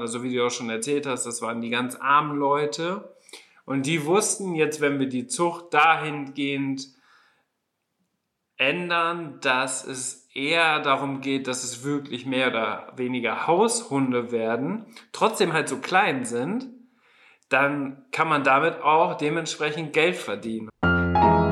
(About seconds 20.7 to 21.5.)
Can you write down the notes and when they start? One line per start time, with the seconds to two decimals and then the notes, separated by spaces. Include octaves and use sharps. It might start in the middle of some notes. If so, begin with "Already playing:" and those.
20.83 F2 F6
21.15 G#5
21.22 E3 G#3 A#5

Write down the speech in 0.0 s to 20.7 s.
Also wie du auch schon erzählt hast, das waren die ganz armen Leute. Und die wussten jetzt, wenn wir die Zucht dahingehend ändern, dass es eher darum geht, dass es wirklich mehr oder weniger Haushunde werden, trotzdem halt so klein sind, dann kann man damit auch dementsprechend Geld verdienen.